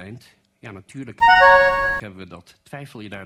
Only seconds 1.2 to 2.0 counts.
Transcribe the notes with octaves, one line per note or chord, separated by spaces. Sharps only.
A#5
F#5
A#5
C#5